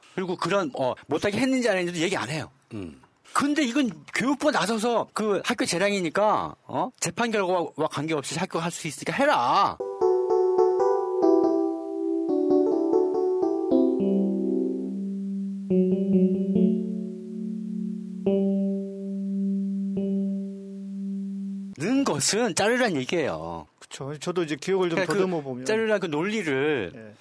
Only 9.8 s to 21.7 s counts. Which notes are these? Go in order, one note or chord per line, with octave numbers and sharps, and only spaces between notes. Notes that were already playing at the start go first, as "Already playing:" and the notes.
Already playing: G4 B4
F#4 A4
F#4 A4
F#4 A4
G4 B4
E4 G4
E4 G4
D4 F#4
D4 F#4
A4
E4 G4
F#4 A4
F#4 A4
E4 G4
C4 E4
G3
F#3
G3
F#3
G3
F#3 A3
G3
G3